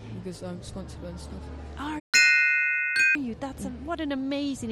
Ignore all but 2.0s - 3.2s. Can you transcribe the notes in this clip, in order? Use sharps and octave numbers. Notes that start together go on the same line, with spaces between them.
F#6 A#6 C7 D#7 E7
G6 D#7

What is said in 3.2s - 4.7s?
you? That's a, what an amazing